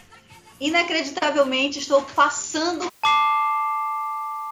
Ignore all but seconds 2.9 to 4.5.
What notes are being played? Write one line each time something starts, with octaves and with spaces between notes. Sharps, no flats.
A5 D6 C7 E7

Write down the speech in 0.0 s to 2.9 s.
Inacreditavelmente, estou passando